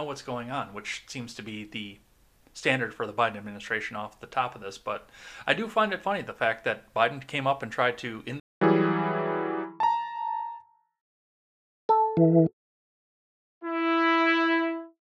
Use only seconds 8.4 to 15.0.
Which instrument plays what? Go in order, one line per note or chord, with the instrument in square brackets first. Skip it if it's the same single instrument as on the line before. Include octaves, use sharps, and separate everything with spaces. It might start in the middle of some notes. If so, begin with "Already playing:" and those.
[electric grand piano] E3 F#3 G3 E4 G#4
A5 A#5
[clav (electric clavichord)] A4
[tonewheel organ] E3
[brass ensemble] E4